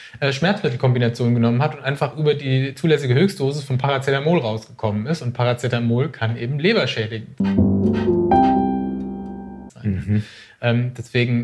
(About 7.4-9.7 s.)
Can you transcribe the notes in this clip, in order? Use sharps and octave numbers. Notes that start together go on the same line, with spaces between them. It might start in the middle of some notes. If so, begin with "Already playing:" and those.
Already playing: G2 G3
G1
D2
F3
C2 G5
C2